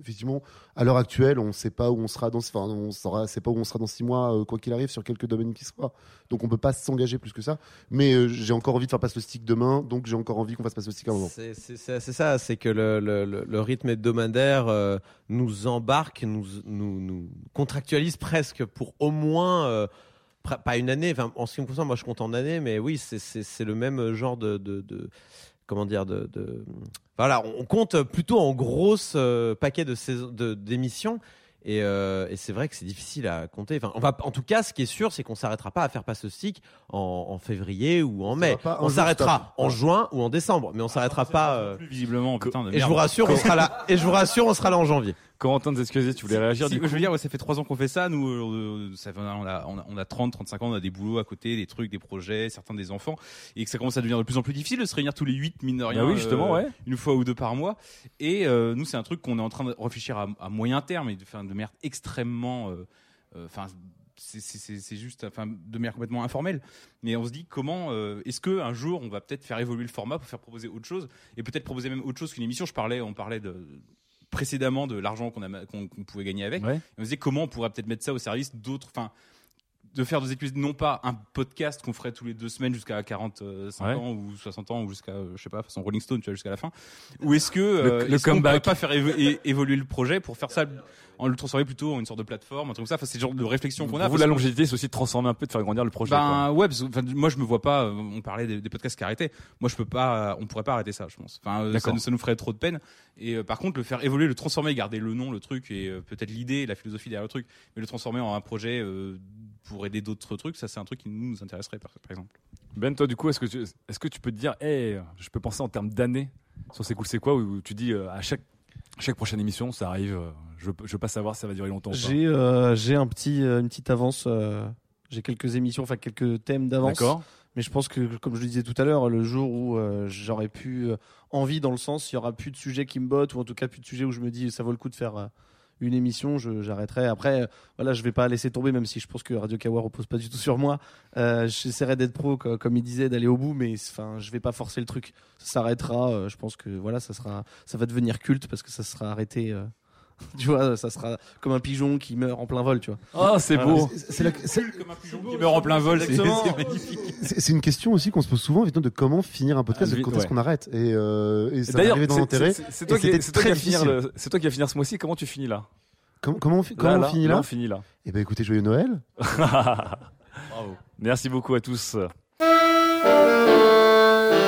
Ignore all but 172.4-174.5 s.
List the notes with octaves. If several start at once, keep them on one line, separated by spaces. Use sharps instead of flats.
E4
G3 A#3 D4
A#3
D3 F3 A3
E3 G3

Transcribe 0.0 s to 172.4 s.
Effectivement, à l'heure actuelle, on sait pas où on sera dans, enfin, on saura, sait pas où on sera dans six mois, euh, quoi qu'il arrive, sur quelques domaines qui sera. Donc, on peut pas s'engager plus que ça. Mais euh, j'ai encore envie de faire passer le stick demain, donc j'ai encore envie qu'on fasse passer le stick à un moment. C'est c'est- c'est- c'est ça, c'est que le, le, le, rythme hebdomadaire euh, nous embarque, nous, nous, nous contractualise presque pour au moins euh, pas une année. Enfin, en ce qui me concerne, moi, je compte en année, mais oui, c'est c'est c'est le même genre de de, de comment dire de, de voilà, on on compte plutôt en grosses euh, paquets de saisons de d'émissions. Et, euh, et c'est vrai que c'est difficile à compter. Enfin, on va, en tout cas, ce qui est sûr, c'est qu'on s'arrêtera pas à faire passe stick en, en février ou en mai. On s'arrêtera en juin ou en décembre, mais on s'arrêtera pas. euh, Plus visiblement, putain de et je vous rassure, on sera là. Et je vous rassure, on sera là en janvier. Corentin de Zesquezé, tu voulais réagir du je coup veux dire, ouais, ça fait trois ans qu'on fait ça. Nous, euh, ça on a, on a, on a 30, 35 ans, on a des boulots à côté, des trucs, des projets, certains des enfants, et que ça commence à devenir de plus en plus difficile de se réunir tous les huit, mine de rien. Bah oui, justement, ouais. Une fois ou deux par mois. Et euh, nous, c'est un truc qu'on est en train de réfléchir à, à moyen terme et de faire de manière extrêmement, euh, euh, enfin. c'est- c'est juste enfin de manière complètement informelle mais on se dit comment euh, est-ce que un jour on va peut-être faire évoluer le format pour faire proposer autre chose et peut-être proposer même autre chose qu'une émission je parlais on parlait de précédemment de l'argent qu'on a qu'on pouvait gagner avec Ouais. et on se disait comment on pourrait peut-être mettre ça au service d'autres enfin de faire des épisodes non pas un podcast qu'on ferait tous les deux semaines jusqu'à 45 Ouais. ans ou 60 ans ou jusqu'à euh, je sais pas façon Rolling Stone tu vois jusqu'à la fin ou est-ce que euh, le est-ce qu'on comeback. pas faire évo- évoluer le projet pour faire ça en le transformer plutôt en une sorte de plateforme un truc comme ça? Enfin c'est le genre de réflexion qu'on a Pour vous, la longévité, c'est aussi de transformer un peu, de faire grandir le projet. ben quoi. ouais, parce que, enfin, moi je me vois pas. euh, On parlait des, des podcasts qui arrêtaient. Moi je peux pas. euh, On pourrait pas arrêter ça, je pense. Enfin, euh, ça, nous- ça nous ferait trop de peine. Et euh, par contre, le faire évoluer, le transformer, garder le nom, le truc et euh, peut-être l'idée, la philosophie derrière le truc, mais le transformer en un projet euh, pour aider d'autres trucs, ça c'est un truc qui nous, nous intéresserait par, par exemple. Ben, toi, du coup, est-ce que tu, est-ce que tu peux te dire, hey, je peux penser en termes d'années sur C'est cool, c'est quoi, où tu dis, euh, à chaque, chaque prochaine émission, ça arrive, euh, je, je veux pas savoir si ça va durer longtemps. J'ai euh, j'ai un petit euh, une petite avance. euh, j'ai quelques émissions, enfin quelques thèmes d'avance. D'accord. Mais je pense que, comme je le disais tout à l'heure, le jour où euh, j'aurais pu euh, envie dans le sens, il y aura plus de sujets qui me bottent ou en tout cas plus de sujets où je me dis ça vaut le coup de faire euh, une émission, je- j'arrêterai. Après, euh, voilà, je vais pas laisser tomber, même si je pense que Radio Kawa repose pas du tout sur moi. Euh, J'essaierai d'être pro, co- comme il disait, d'aller au bout, mais enfin, je vais pas forcer le truc. Ça s'arrêtera. euh, je pense que voilà, ça sera, ça va devenir culte parce que ça sera arrêté. euh, tu vois, ça sera comme un pigeon qui meurt en plein vol, tu vois. Oh, c'est Voilà. beau. C'est la- c'est- Comme un pigeon qui meurt en plein vol, c'est magnifique. C'est c'est une question aussi qu'on se pose souvent, évidemment, de comment finir un podcast, Ah, de quand ouais. est-ce qu'on arrête. Et, euh, et ça dans c'est- l'intérêt. c'est- c'est toi qui, c'était c'est toi qui très vas finir c'est toi qui vas finir ce mois-ci. Comment tu finis là? Comment, comment on, comment Là, on là, finit là, là on finit là. Eh ben, écoutez, joyeux Noël. Merci beaucoup à tous.